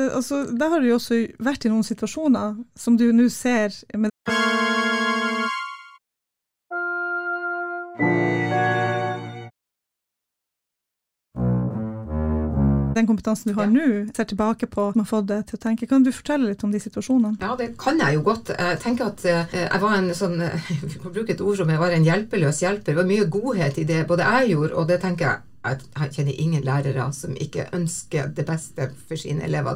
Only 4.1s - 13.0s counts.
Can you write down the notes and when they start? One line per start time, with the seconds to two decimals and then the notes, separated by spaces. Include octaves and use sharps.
4.28 A3 A#3 C6 C#6 F6 G#6
6.72 F4 F6
7.99 E2 A#2 D3 F3 F#5 B6
8.50 D4 F#4 G#6
11.36 B1
11.73 A2
12.08 D#2
12.53 C#2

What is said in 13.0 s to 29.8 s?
den kompetansen du har ja. nå, ser tilbake på og har fått deg til å tenke. Kan du fortelle litt om de situasjonene? Ja, det kan jeg jo godt. Jeg tenker at uh, jeg var en sånn Vi kan bruke et ord som jeg var en hjelpeløs hjelper. Det var mye godhet i det både jeg gjorde, og det tenker jeg jeg kjenner ingen lærere som ikke ønsker det beste for sine elever.